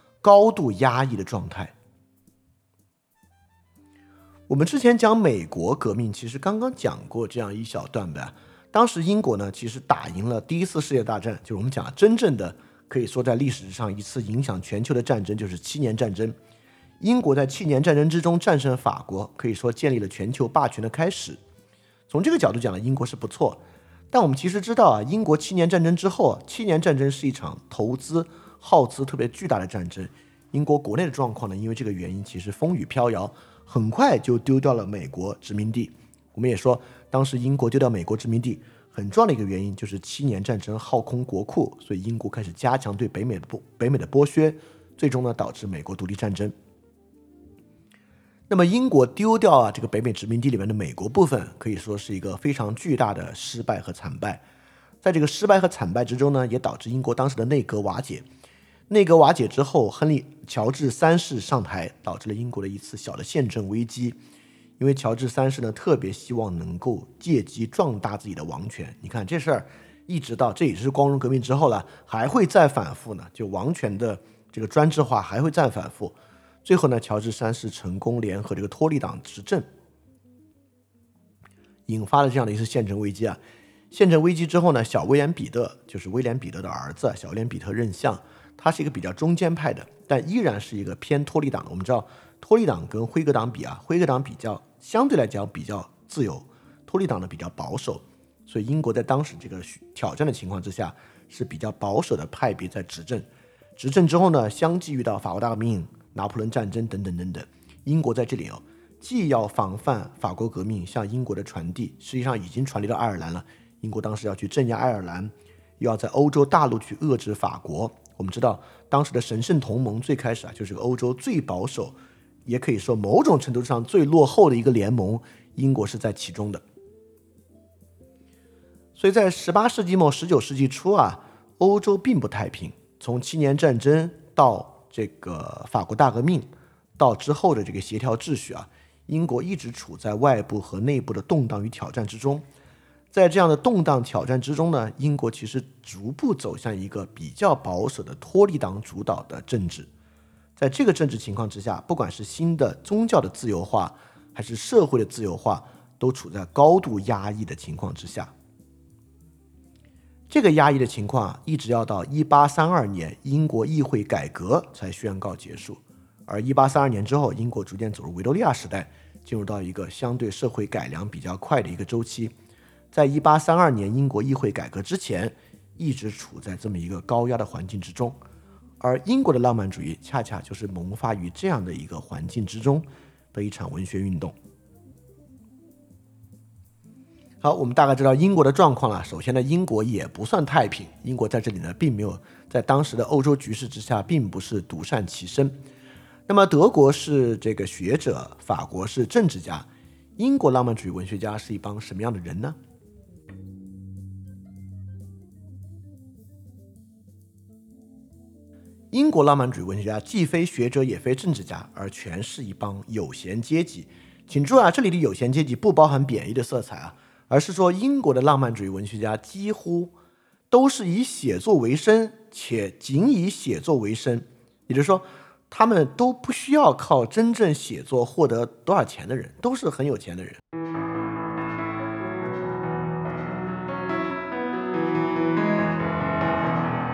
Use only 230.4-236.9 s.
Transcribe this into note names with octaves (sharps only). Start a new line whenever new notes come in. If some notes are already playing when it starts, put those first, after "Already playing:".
E3
A1
A2
A1
A2
E4
C#4
F#3
B2
E2
E2
E2
B1
F#3
F#3
C#4
E4
E4
B3
F#3
E3
E3
E3
G#3
E2
F#1
F#1
E2
E1
E1